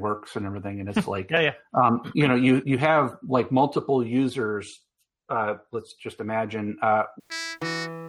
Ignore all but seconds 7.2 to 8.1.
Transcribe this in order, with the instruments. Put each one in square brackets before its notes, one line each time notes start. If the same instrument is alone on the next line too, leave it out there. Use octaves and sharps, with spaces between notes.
[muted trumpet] E4
[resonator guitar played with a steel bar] E3 [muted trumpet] F#4